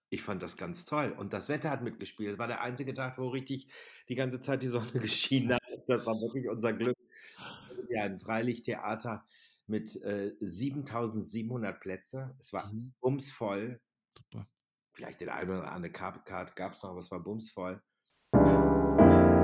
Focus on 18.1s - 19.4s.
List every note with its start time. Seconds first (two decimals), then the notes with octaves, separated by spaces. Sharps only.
18.34 C#2 C#3 E3 G3 D4
18.98 F2 D3 G3 A#3 E4